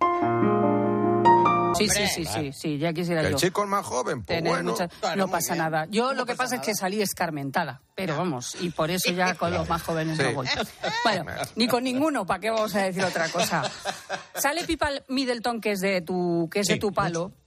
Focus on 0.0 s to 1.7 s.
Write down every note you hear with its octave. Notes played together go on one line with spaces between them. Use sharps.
F4 C6
A#2
G#3
D4
F4
A#2
F3 A#5
F3 D6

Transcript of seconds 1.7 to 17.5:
Sí, sí, sí, sí, sí, ya quisiera El yo. chico es más joven, pues tener bueno. muchas- Claro, no pasa nada. Yo lo que pasa es que salí escarmentada, pero vamos, y por eso ya con los más jóvenes no voy. Bueno, ni con ninguno, ¿para qué vamos a decir otra cosa? Sale Pipa Middleton, que es de tu, que es de tu palo.